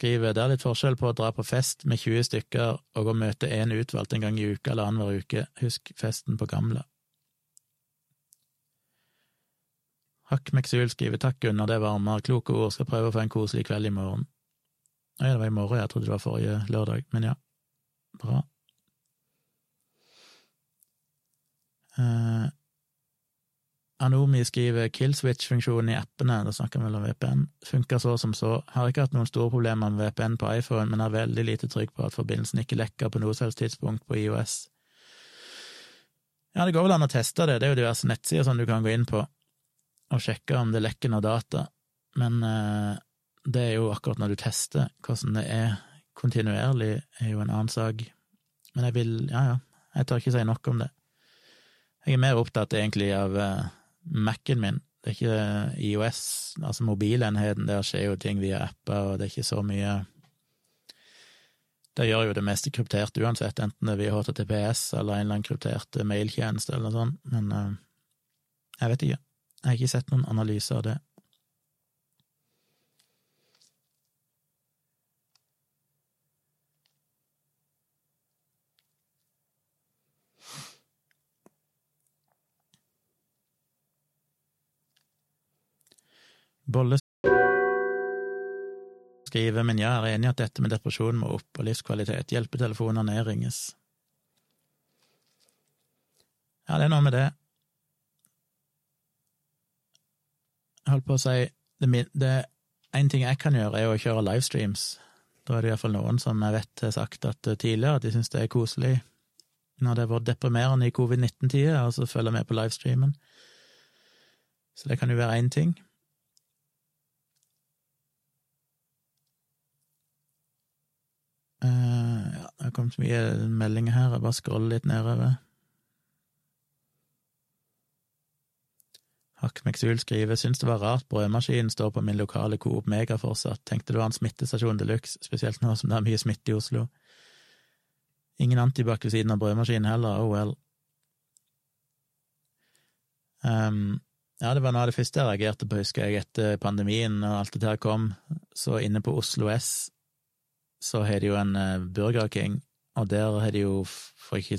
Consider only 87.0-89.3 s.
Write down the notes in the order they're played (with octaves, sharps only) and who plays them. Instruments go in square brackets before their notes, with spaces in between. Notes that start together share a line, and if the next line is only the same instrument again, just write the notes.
[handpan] F#4 B4 C#5 [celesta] G4 G6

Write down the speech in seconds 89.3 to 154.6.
skriver, men jeg er enig i at dette med depresjon må opp, og livskvalitet, hjelpetelefoner nedringes. Ja, det er noe med det. Jeg holdt på å si, det, en ting jeg kan gjøre, er å kjøre livestreams. Da er det iallfall noen som jeg vet har sagt at eh, tidligere at de syns det er koselig når det har vært deprimerende i covid-19-tida, og så følger med på livestreamen. Så det kan jo være én ting. Uh, ja, det har kommet mye meldinger her, jeg bare scroller litt nedover. Hakk Meksul skriver syns det var rart brødmaskinen står på min lokale Coop Mega fortsatt, tenkte det var en smittestasjon de luxe, spesielt nå som det er mye smitte i Oslo. Ingen antibac ved siden av brødmaskinen heller, oh well. Um, ja, det var noe av det første jeg reagerte på, husker jeg, etter pandemien og alt det her kom. Så inne på Oslo S så har de jo en eh, Burger King, og der har de jo for ikke